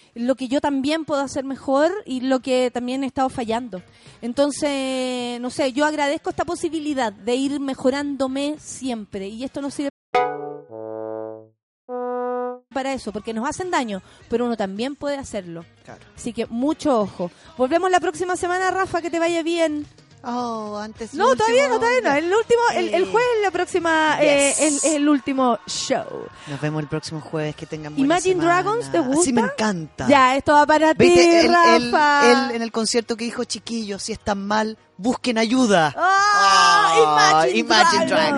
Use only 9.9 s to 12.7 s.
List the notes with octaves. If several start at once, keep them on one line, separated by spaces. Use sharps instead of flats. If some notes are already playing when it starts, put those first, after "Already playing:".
D3 G#4 B4 F#5
A2
B3